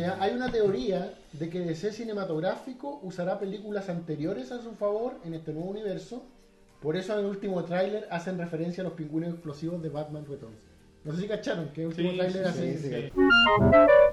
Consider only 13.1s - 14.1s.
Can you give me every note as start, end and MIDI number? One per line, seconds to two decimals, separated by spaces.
13.17 13.29 61
13.17 13.29 66
13.31 13.44 58
13.31 13.44 89
13.46 13.58 68
13.46 13.58 75
13.46 13.58 82
13.46 13.58 84
13.58 13.70 40
13.58 13.70 45
13.58 13.70 48
13.58 13.70 55
13.72 13.83 62
13.72 13.83 72
13.72 13.83 76
13.87 14.05 71
13.87 14.05 73
13.87 14.05 74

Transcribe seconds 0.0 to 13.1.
¿ah? Hay una teoría de que DC Cinematográfico usará películas anteriores a su favor en este nuevo universo. Por eso en el último tráiler hacen referencia a los pingüinos explosivos de Batman Returns. No sé si cacharon que el último Sí, tráiler sí, hace...